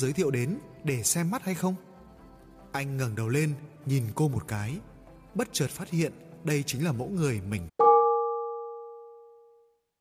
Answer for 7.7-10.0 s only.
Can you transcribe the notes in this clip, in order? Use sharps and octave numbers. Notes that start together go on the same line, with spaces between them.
A#4 G#5 D6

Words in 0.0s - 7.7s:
giới thiệu đến để xem mắt hay không? Anh ngẩng đầu lên, nhìn cô một cái, bất chợt phát hiện đây chính là mẫu người mình